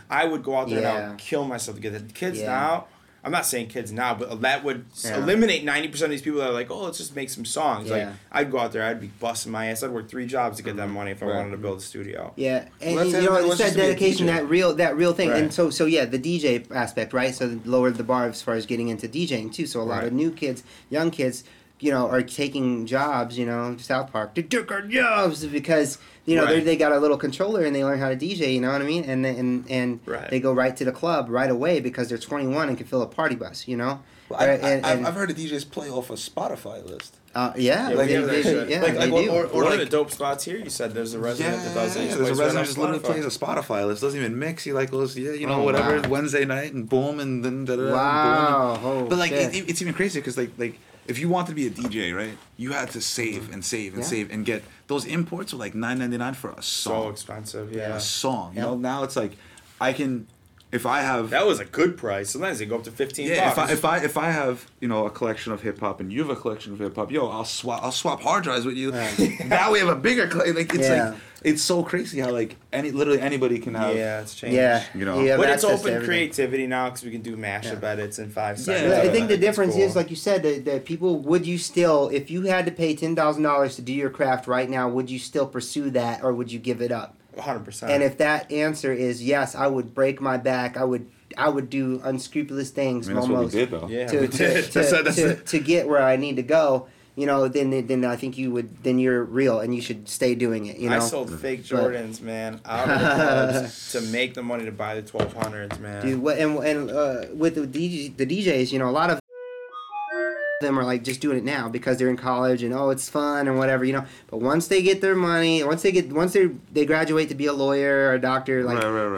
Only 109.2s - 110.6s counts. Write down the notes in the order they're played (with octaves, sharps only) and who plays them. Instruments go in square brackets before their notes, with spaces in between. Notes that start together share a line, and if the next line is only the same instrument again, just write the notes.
[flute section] B4
C#6 D#6
G#5 D6
F4 D#5 D6 G6
D5